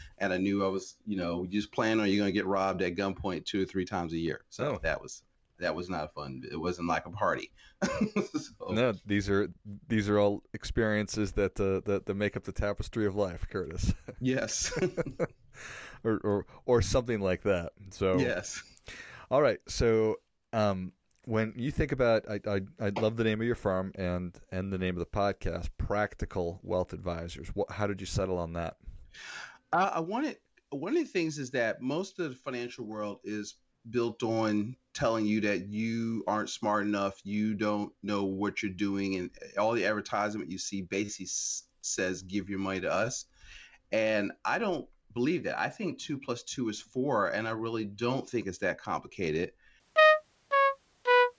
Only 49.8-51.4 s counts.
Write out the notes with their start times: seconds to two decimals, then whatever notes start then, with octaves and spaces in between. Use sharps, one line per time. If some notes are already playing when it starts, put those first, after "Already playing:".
49.97 D#5
50.52 C#5
51.07 B4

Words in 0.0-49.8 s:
and I knew I was, you know, just planning on you're going to get robbed at gunpoint two or three times a year. So oh. that was that was not fun. It wasn't like a party. so. No, these are these are all experiences that uh, that that make up the tapestry of life, Curtis. Yes. or, or or something like that. So yes. All right. So um, when you think about, I, I I love the name of your firm and and the name of the podcast, Practical Wealth Advisors. What, how did you settle on that? Uh, I wanted one of the things is that most of the financial world is built on telling you that you aren't smart enough, you don't know what you're doing, and all the advertisement you see basically says give your money to us. And I don't believe that. I think two plus two is four, and I really don't think it's that complicated.